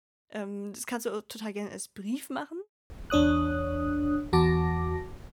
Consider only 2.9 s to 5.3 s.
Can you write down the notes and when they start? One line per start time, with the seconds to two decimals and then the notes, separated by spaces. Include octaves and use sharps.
3.10 E2 D4 C#5 D#6 F#6
4.33 E2 F#4 A5 D6 A#6